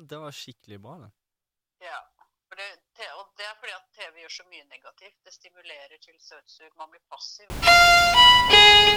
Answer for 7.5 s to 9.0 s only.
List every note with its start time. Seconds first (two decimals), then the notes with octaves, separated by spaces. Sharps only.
7.63 F5
8.15 B5
8.49 G#4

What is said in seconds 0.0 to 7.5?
det var skikkelig bra, den. Ja. Det, og det er fordi at TV gjør så mye negativt. Det stimulerer til søtsug. Man blir passiv.